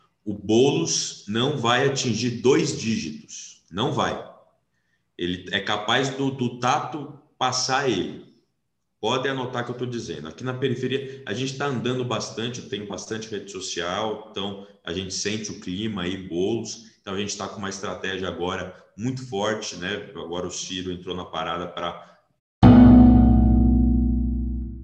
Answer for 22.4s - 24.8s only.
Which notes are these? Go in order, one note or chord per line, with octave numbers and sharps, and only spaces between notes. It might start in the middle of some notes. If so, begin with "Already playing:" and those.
B1 A2 B3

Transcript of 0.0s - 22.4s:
O Boulos não vai atingir dois dígitos. Não vai. Ele é capaz do, do tato passar ele. Pode anotar o que eu estou dizendo. Aqui na periferia, a gente está andando bastante, tenho bastante rede social, então a gente sente o clima aí, bolos. Então a gente está com uma estratégia agora muito forte, né? Agora o Ciro entrou na parada para